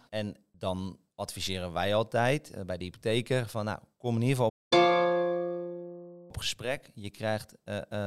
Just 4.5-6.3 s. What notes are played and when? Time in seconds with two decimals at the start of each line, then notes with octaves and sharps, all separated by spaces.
4.72 F3 C#5 C6 D6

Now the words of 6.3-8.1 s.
op gesprek. Je krijgt